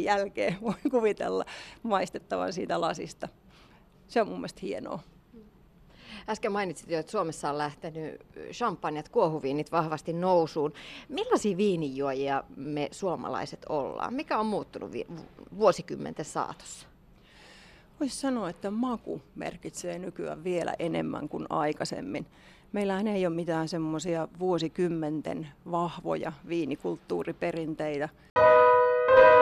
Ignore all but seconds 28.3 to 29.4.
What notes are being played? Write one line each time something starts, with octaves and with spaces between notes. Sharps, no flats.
B4 D#5
C5
B4 D#5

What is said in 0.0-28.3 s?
jälkeen voi kuvitella maistettavan siitä lasista. Se on mun mielestä hienoa. Äsken mainitsit jo, että Suomessa on lähtenyt champagnat, kuohuviinit vahvasti nousuun. Millaisia viinijuojia me suomalaiset ollaan? Mikä on muuttunut vuosikymmenten saatossa? Voisi sanoa, että maku merkitsee nykyään vielä enemmän kuin aikaisemmin. Meillähän ei ole mitään semmoisia vuosikymmenten vahvoja viinikulttuuriperinteitä,